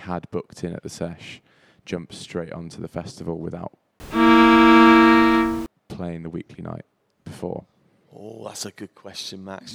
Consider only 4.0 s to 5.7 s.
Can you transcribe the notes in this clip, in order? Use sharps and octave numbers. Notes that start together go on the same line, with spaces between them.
A#3 E4